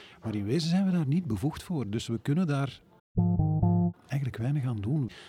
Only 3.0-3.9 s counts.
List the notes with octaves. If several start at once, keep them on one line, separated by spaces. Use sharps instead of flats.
G#2 F3
G#2 D#3
G#2 F3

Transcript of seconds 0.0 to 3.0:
Maar in wezen zijn we daar niet bevoegd voor. Dus we kunnen daar